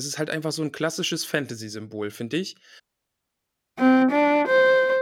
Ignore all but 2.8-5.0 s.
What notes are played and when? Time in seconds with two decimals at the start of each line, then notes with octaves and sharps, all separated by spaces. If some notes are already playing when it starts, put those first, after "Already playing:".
3.78 C4
4.11 D4
4.47 C5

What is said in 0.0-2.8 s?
Das ist halt einfach so ein klassisches Fantasy-Symbol, finde ich.